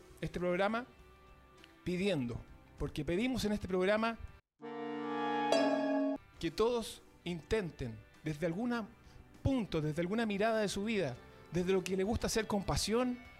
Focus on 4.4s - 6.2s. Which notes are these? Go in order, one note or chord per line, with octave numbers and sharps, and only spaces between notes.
D3 A#3
G#5
C#4 D#5 E5